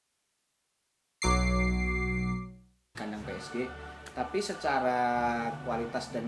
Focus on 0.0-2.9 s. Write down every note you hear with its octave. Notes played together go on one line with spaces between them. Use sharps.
B1 F#3 D6 C7